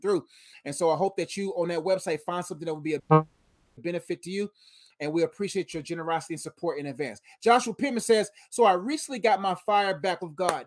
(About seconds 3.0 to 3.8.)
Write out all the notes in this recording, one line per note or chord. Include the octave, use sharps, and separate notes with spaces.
D#3